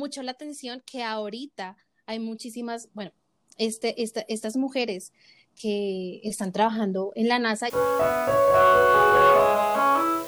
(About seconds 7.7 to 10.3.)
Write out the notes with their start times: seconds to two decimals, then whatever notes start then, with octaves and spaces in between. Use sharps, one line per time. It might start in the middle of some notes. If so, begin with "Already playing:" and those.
7.72 C#4 B4
7.99 B3 E5
8.27 C#5
8.48 C#5
8.54 F#4 E5
8.74 B4
8.94 G#4
9.10 B4
9.15 C#5
9.30 B3
9.35 G#3 E5
9.55 G#3
9.76 C#4
9.96 E4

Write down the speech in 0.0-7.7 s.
mucho la atención que ahorita hay muchísimas, bueno, este, estas mujeres que están trabajando en la NASA